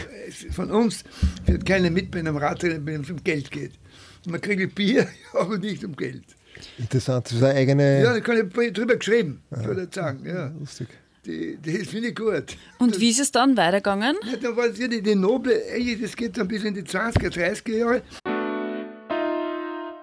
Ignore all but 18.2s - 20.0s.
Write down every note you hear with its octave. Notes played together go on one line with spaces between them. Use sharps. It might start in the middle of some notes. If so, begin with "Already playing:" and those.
A3 B3 D4 F#4
D#4 F4 D#5 E5